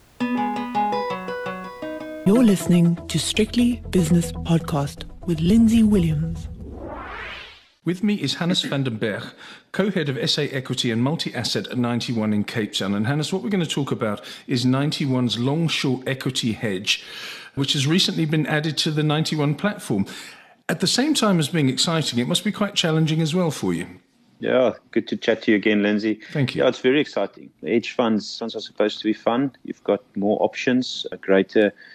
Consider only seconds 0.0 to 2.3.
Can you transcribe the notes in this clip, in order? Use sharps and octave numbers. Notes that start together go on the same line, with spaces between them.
B3
G#3
B3
G#3
B4
F#3
B4
F#3
B4
D#4
D#4